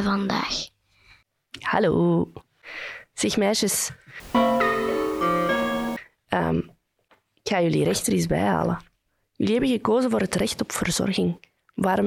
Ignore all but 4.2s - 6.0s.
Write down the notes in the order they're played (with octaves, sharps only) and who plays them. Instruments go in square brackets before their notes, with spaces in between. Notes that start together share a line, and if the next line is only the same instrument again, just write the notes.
[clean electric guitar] C#3 B5 [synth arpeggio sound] A#3 [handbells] C5 F5 C#6 [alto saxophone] E5
[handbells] G4 [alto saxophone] A4 [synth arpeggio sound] D#6 A#6
[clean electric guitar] D#4 C#5
[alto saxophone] F3 [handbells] D6
[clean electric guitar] E2 A#3 D#5 [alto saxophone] C#5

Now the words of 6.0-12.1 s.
ehm, ik ga jullie recht er eens bij halen. Jullie hebben gekozen voor het recht op verzorging. Waarom